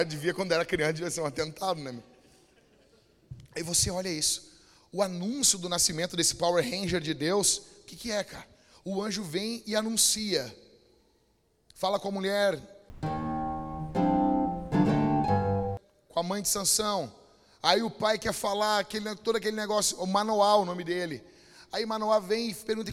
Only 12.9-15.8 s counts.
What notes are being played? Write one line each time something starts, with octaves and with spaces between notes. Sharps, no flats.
D#2 D#3
F3 G3 C4 D4 E4
D3 E3 F#3 D4 F4
D#2 D3 A3 F#4 D#5 G5
G2 G#5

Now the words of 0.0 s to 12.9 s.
devia, quando era criança, devia ser um atentado, né, meu? Aí você olha isso. O anúncio do nascimento desse Power Ranger de Deus, o que, que é, cara? O anjo vem e anuncia. Fala com a mulher,